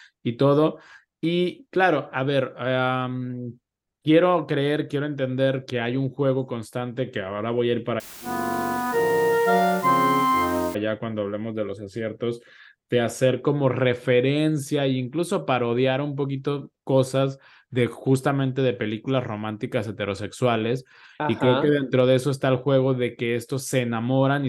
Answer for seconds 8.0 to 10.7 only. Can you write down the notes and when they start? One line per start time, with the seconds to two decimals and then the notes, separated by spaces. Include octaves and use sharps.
8.23 F#1 A3 B3 F4
8.93 A1 D2 F3 A#4
9.47 F#3 D4 F5
9.84 C#3 F3 C4 C6
10.34 F2 D#4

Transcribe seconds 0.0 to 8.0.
y todo. Y claro, a ver, quiero creer, quiero entender que hay un juego constante que ahora voy a ir para